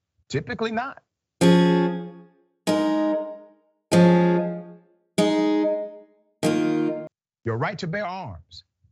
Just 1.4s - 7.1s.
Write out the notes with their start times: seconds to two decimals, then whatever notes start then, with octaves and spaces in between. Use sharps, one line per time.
1.41 F3 C#4 G#4
2.67 G#3 D#4 A#4
3.92 F3 G#3 C#4 G#4
5.18 G#3 D#4 G#4
6.43 D#3 A#3 F4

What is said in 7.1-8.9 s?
Your right to bear arms